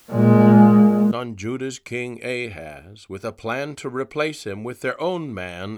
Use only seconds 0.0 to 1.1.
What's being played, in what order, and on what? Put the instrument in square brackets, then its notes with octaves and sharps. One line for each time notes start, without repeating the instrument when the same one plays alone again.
[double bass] A#2 G#3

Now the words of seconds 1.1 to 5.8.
on Judah's king Ahaz, with a plan to replace him with their own man